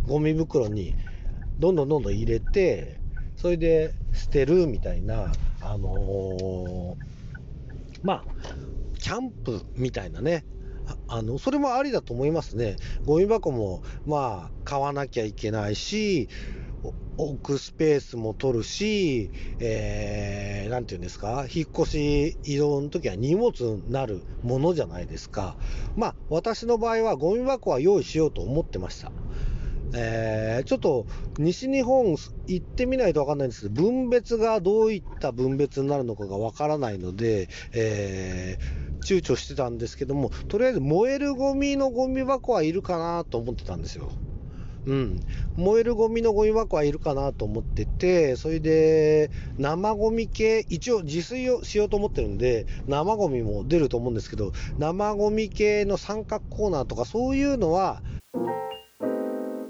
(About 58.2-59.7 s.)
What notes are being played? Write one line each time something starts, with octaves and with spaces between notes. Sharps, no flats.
A#2 E3 F3 A#3 B3
A4 C5 G5 A#5
F7
A3 B3 C4 D#4 G4 B4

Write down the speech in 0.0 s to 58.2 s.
ゴミ袋にどんどんどんどん入れて、それで捨てるみたいな、あのー、まあ、キャンプみたいなね、あの、それもありだと思いますね。ゴミ箱も、まあ、買わなきゃいけないし、置くスペースも取るし、えー、なんていうんですか、引っ越し移動の時は荷物になるものじゃないですか。まあ、私の場合はゴミ箱は用意しようと思ってました。えー、ちょっと西日本行ってみないとわかんないんですけど、分別がどういった分別になるのかがわからないので、えー、躊躇してたんですけども、とりあえず燃えるゴミのゴミ箱はいるかなと思ってたんですよ。うん。燃えるゴミのゴミ箱はいるかなと思ってて、それで、生ゴミ系、一応自炊をしようと思ってるんで、生ゴミも出ると思うんですけど、生ゴミ系の三角コーナーとかそういうのは、